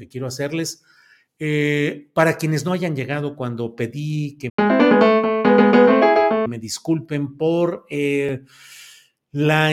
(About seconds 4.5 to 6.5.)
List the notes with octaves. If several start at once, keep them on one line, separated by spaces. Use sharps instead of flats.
G#3
C4 E4
B3 D4
G#3 B3
A3
A3
G#3 B3
G#3 B3
G#3 B3
A3 C4
E4 G#4
E4 G#4
A3